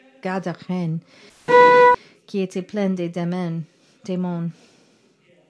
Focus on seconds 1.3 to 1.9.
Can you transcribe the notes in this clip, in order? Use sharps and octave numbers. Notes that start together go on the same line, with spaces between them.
B4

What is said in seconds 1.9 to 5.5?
qui était plein de démons. démons.